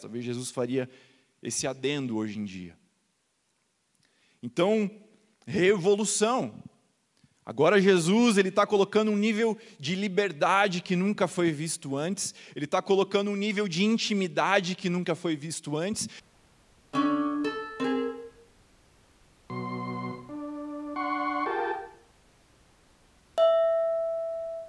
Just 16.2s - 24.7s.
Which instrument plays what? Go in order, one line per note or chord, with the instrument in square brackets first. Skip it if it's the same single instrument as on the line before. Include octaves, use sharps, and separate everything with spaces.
[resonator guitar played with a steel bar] D3 C#4 D5 [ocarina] D4
[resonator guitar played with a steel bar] A4
[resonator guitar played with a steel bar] C4 G#4 [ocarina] A#4
[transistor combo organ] B2 F#3 C6
D4
D4 F#5 C6 C#6
F4 G4 G#4 A#4 G5 A5
[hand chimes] E5